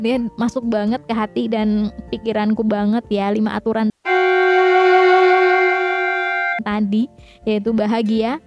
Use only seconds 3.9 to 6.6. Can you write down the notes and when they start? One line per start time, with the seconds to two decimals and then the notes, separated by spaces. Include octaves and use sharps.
4.05 F#4 F5 G5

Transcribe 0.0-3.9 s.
ya, masuk banget ke hati dan pikiranku banget ya lima aturan